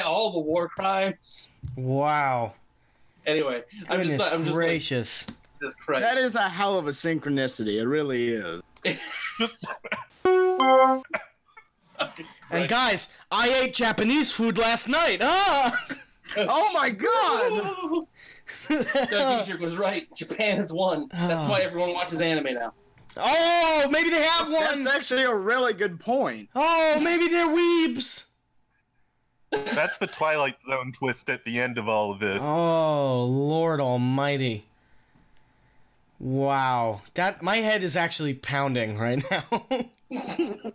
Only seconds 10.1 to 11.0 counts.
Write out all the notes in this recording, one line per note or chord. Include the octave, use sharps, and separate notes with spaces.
F#4
C4 C6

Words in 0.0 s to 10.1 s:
all the war crimes. Wow. Anyway, I'm Goodness just, I'm just like, gracious. Jesus that is a hell of a synchronicity. It really is.